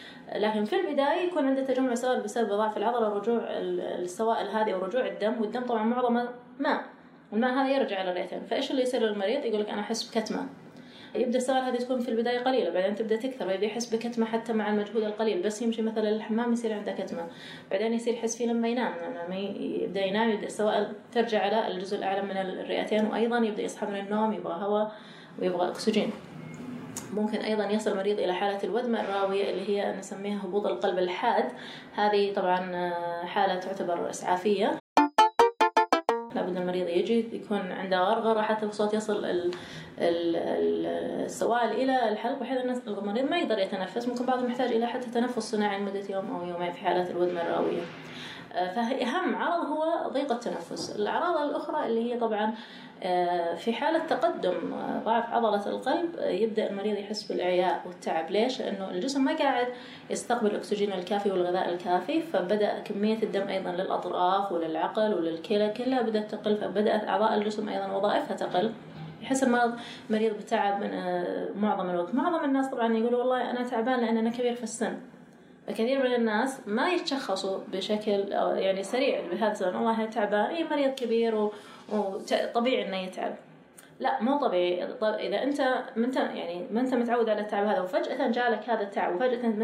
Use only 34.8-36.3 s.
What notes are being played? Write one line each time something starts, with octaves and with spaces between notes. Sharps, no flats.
D4 F4
F4 A4
G4 A#4
F4 A4
F4 A4
E4 G4
A#3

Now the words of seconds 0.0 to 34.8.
لكن في البداية يكون عنده تجمع سوائل بسبب ضعف العضلة ورجوع السوائل هذه ورجوع الدم والدم طبعا معظمه ماء الماء هذا يرجع على الرئتين. فإيش اللي يصير للمريض؟ يقول لك أنا أحس بكتمة. يبدأ السوائل هذه تكون في البداية قليلة بعدين تبدأ تكثر يبدا يحس بكتمة حتى مع المجهود القليل بس يمشي مثلا للحمام يصير عنده كتمة. بعدين يصير يحس فيه لما ينام لما يبدأ ينام يبدأ السوائل ترجع على الجزء الأعلى من الرئتين وأيضا يبدأ يصحى من النوم يبغى هواء ويبغى أكسجين. ممكن أيضا يصل المريض إلى حالة الودمة الراوية اللي هي نسميها هبوط القلب الحاد. هذه طبعا آه، حالة تعتبر إسعافية.